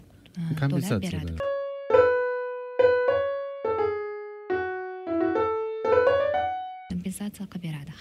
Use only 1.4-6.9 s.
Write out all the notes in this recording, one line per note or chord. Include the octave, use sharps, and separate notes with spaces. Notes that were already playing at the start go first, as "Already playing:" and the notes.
Already playing: C#5
A4
B4
B4
C#5
A4
G#4
F#4
E4
F#4
A4
A4
B4
C#5
D5
F#5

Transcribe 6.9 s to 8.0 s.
kompensatsiya qilib beradi.